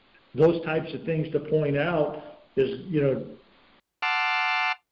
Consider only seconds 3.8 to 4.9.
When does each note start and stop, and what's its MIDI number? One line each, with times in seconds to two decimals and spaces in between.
4.02 4.72 78
4.02 4.72 81
4.02 4.72 84
4.02 4.72 86
4.02 4.72 88
4.02 4.72 89